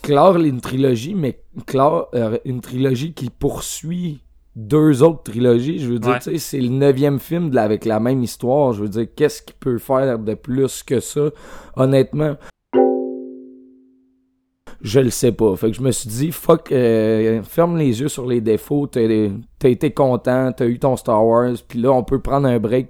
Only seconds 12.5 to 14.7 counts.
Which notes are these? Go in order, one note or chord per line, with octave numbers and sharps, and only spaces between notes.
C4 F#4 G#4 B4 C#5 G5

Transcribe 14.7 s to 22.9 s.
je le sais pas. Fait que je me suis dit, fuck, euh, ferme les yeux sur les défauts. T'as été content, t'as eu ton Star Wars, puis là, on peut prendre un break